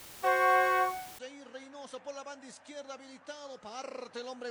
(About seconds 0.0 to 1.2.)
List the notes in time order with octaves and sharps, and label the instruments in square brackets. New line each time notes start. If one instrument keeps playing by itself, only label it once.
[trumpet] F#4 [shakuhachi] C5 [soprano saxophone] F#5 [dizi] C#6